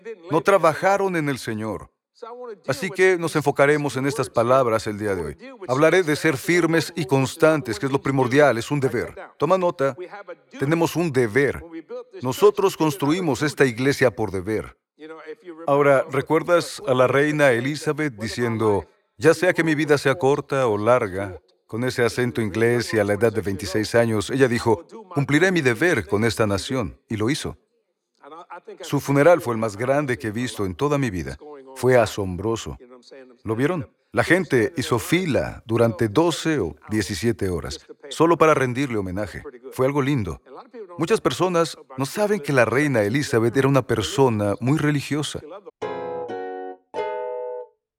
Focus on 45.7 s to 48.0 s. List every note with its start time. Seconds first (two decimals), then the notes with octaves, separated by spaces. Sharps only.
45.82 F#2 B2 F3 C4 G#4 B4
46.28 C#4 F#4 A#4
46.94 G#4 B4 D5 D#5 A5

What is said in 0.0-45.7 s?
No trabajaron en el Señor. Así que nos enfocaremos en estas palabras el día de hoy. Hablaré de ser firmes y constantes, que es lo primordial, es un deber. Toma nota, tenemos un deber. Nosotros construimos esta iglesia por deber. Ahora, ¿recuerdas a la reina Elizabeth diciendo, ya sea que mi vida sea corta o larga, con ese acento inglés y a la edad de 26 años, ella dijo, cumpliré mi deber con esta nación, y lo hizo. Su funeral fue el más grande que he visto en toda mi vida. Fue asombroso. ¿Lo vieron? La gente hizo fila durante 12 o 17 horas, solo para rendirle homenaje. Fue algo lindo. Muchas personas no saben que la reina Elizabeth era una persona muy religiosa.